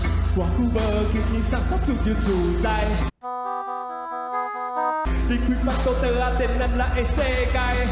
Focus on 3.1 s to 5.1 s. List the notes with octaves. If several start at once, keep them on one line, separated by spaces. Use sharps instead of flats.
B3
G4
B3
E4
B3
G#4
B3
D#4